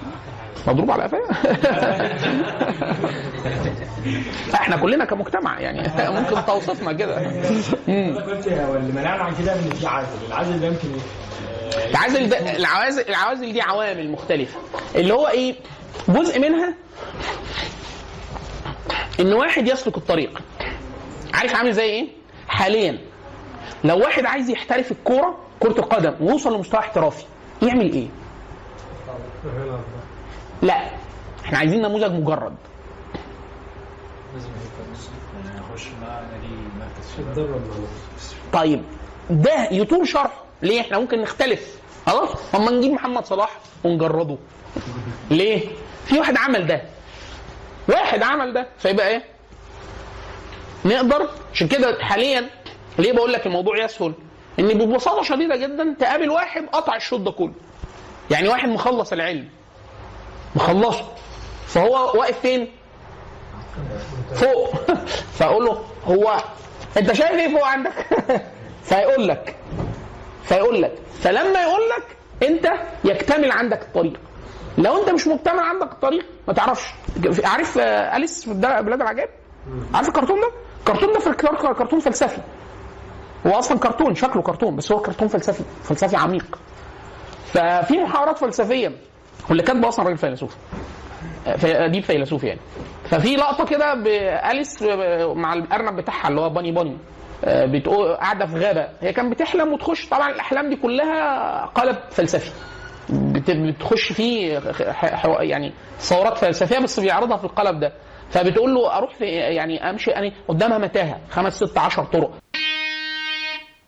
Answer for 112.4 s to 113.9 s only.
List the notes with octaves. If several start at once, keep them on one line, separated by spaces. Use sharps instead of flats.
D#4